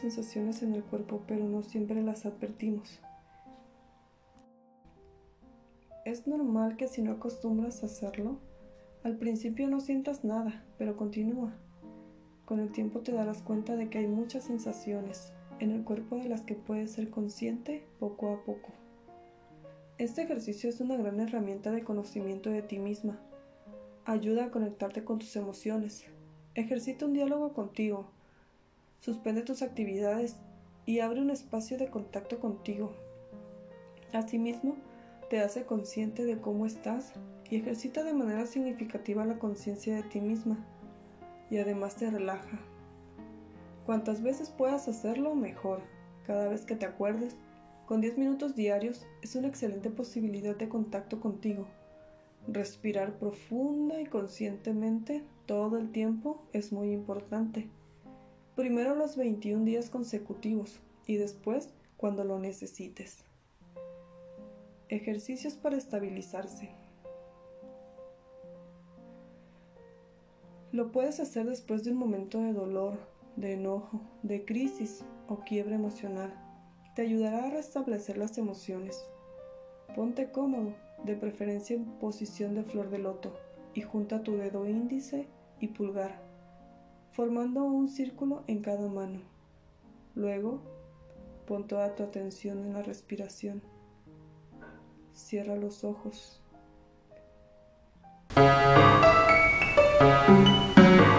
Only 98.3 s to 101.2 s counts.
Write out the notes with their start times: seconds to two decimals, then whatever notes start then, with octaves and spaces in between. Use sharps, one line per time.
98.37 C#3
98.76 G#1
99.03 E5
99.29 C#7
99.62 E7
99.77 D5
100.00 C#3
100.28 G3
100.46 F#7
100.77 F#3
100.98 G#1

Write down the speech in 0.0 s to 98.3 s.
sensaciones en el cuerpo, pero no siempre las advertimos. Es normal que si no acostumbras a hacerlo, al principio no sientas nada, pero continúa. Con el tiempo te darás cuenta de que hay muchas sensaciones en el cuerpo de las que puedes ser consciente poco a poco. Este ejercicio es una gran herramienta de conocimiento de ti misma. Ayuda a conectarte con tus emociones. Ejercita un diálogo contigo. Suspende tus actividades y abre un espacio de contacto contigo. Asimismo, te hace consciente de cómo estás y ejercita de manera significativa la conciencia de ti misma y además te relaja. Cuantas veces puedas hacerlo, mejor. Cada vez que te acuerdes, con 10 minutos diarios es una excelente posibilidad de contacto contigo. Respirar profunda y conscientemente todo el tiempo es muy importante. Primero los 21 días consecutivos y después cuando lo necesites. Ejercicios para estabilizarse. Lo puedes hacer después de un momento de dolor, de enojo, de crisis o quiebre emocional. Te ayudará a restablecer las emociones. Ponte cómodo, de preferencia en posición de flor de loto, y junta tu dedo índice y pulgar, formando un círculo en cada mano. Luego, pon toda tu atención en la respiración. Cierra los ojos